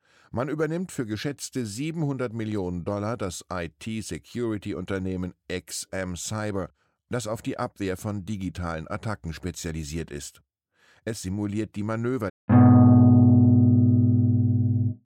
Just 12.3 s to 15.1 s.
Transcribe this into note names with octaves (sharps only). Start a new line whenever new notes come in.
G#2 B2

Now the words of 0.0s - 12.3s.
Man übernimmt für geschätzte 700 Millionen Dollar das IT-Security-Unternehmen XM Cyber, das auf die Abwehr von digitalen Attacken spezialisiert ist. Es simuliert die Manöver